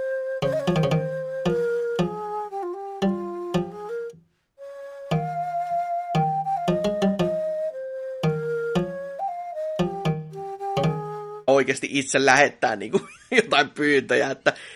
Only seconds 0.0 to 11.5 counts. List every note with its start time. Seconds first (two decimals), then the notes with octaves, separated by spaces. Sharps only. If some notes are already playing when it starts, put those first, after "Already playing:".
Already playing: C5
0.42 C#3 C5
0.53 D#5
0.60 C#5
0.68 F3
0.76 D#3 C5
0.83 C#3
0.92 D#3
1.46 F3 A#4
1.99 F3 G#4
2.50 G4
2.62 F4
2.73 G4
3.02 G3 F4
3.54 F3 G4
3.72 G#4
3.89 A#4
4.59 C#5
5.12 D#3 F5
6.15 D#3 G5
6.45 G5
6.57 F5
6.68 F3 D#5
6.85 G#3
7.02 G3
7.19 F3 D#5
7.72 C5
8.24 D#3 A#4
8.76 F3 C#5
9.19 G5
9.28 F5
9.54 D#5
9.79 F3 G4
10.05 D#3
10.32 G4
10.59 G4
10.77 C#3
10.84 D#3 G#4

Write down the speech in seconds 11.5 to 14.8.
oikeasti itse lähettää niin kuin, jotain pyyntöjä, että